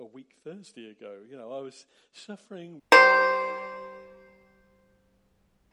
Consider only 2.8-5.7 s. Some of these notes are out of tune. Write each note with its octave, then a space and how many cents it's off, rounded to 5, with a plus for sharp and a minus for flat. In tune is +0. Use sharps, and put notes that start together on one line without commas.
G3 -30 C5 -5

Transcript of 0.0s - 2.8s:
week Thursday ago. You know, I was suffering